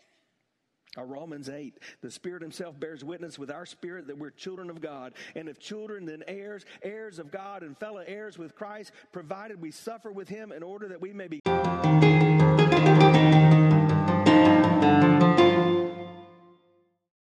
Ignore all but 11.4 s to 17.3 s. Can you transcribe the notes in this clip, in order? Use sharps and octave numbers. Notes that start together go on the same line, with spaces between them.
F2 G4
F2
D#3
D#3 G#4
D#3
F2
F2 G#4
F4
D#3
G4
F2
G4
D#3 D#4
D#3
D#3
G2
G2
F3
F3 D#4
G2
G2
D3
F3
F3
G2 F4